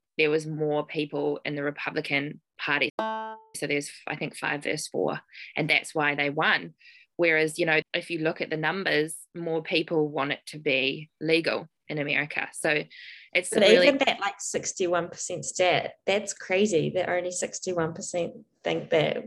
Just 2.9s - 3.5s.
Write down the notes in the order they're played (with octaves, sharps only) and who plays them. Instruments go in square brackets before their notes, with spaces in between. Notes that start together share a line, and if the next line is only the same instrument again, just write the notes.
[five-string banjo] A3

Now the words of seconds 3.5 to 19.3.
So there's, I think, five versus four, and that's why they won. Whereas, you know, if you look at the numbers, more people want it to be legal in America. So it's but really- even that like 61% stat, that's crazy that only 61% think that